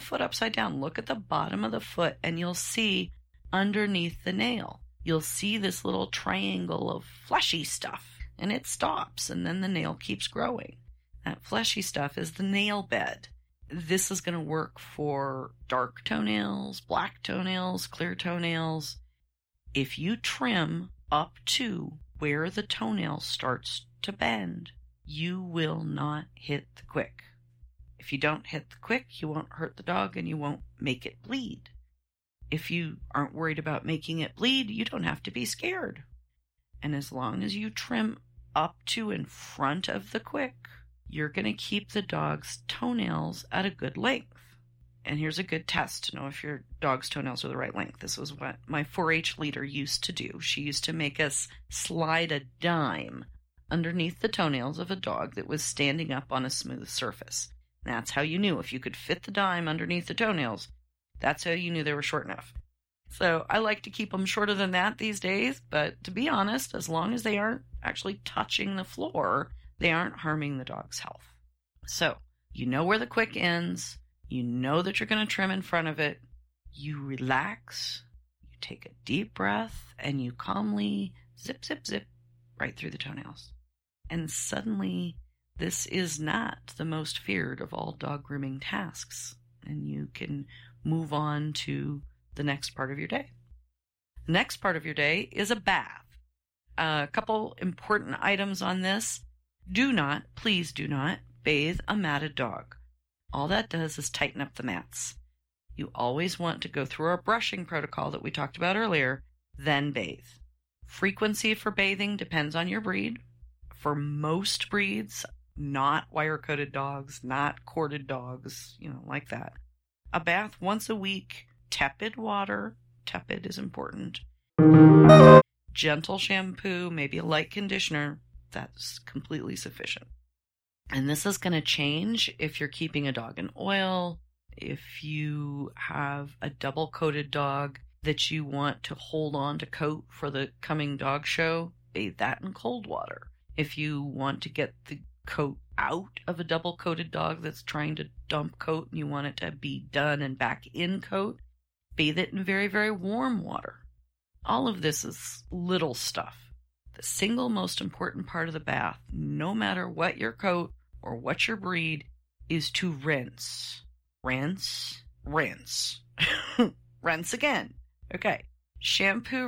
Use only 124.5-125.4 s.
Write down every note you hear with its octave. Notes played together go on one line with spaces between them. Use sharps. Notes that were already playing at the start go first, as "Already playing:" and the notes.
D#3
D#3
G4
D#2
D#5
G4 C5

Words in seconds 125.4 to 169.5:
gentle shampoo, maybe a light conditioner, that's completely sufficient. And this is going to change if you're keeping a dog in oil, if you have a double coated dog that you want to hold on to coat for the coming dog show, bathe that in cold water. If you want to get the coat out of a double coated dog that's trying to dump coat and you want it to be done and back in coat, bathe it in very, very warm water. All of this is little stuff. The single most important part of the bath, no matter what your coat or what your breed, is to rinse. Rinse, rinse, rinse again. Okay. Shampoo